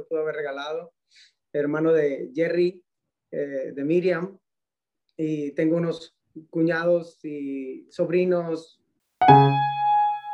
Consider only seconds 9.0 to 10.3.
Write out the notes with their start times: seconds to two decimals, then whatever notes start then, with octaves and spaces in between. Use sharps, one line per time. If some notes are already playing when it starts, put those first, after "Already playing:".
9.21 F#5
9.28 C#3 G#5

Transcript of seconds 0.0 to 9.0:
pudo haber regalado. Hermano de Jerry, de Miriam, y tengo unos cuñados y sobrinos